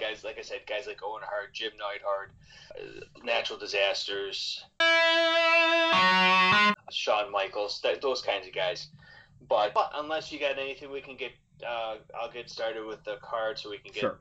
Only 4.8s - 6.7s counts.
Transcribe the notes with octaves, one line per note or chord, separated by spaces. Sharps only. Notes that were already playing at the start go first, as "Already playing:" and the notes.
Already playing: E4
F#3
G#3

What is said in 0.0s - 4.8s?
Guys, like I said, guys like Owen Hart, Jim Neidhart, uh, Natural Disasters,